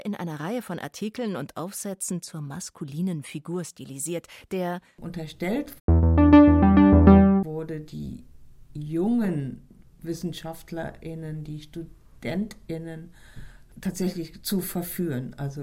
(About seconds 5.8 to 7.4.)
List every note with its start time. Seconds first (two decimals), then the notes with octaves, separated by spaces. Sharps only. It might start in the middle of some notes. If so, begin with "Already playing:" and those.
5.88 E2
6.03 E2
6.18 D4
6.33 D4
6.48 E2
6.62 G3
6.77 D4
6.92 E2
7.07 G3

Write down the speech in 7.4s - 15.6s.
wurde, die jungen WissenschaftlerInnen, die StudentInnen tatsächlich zu verführen, also